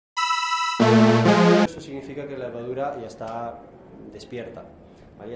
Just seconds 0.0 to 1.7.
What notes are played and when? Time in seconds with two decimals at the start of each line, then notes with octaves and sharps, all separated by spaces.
0.17 B5 E6
0.79 A#2 A3
1.25 F3 G#3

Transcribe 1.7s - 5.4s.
Esto significa que la levadura ya está despierta. ¿vale?